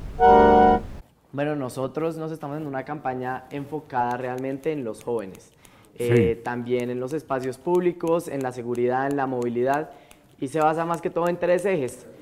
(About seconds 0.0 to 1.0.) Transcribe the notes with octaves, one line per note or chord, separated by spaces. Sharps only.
D2 G3 A#4 F#5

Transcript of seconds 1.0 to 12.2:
Bueno, nosotros nos estamos en una campaña enfocada realmente en los jóvenes, eh, Sí. también en los espacios públicos, en la seguridad, en la movilidad, y se basa más que todo en tres ejes.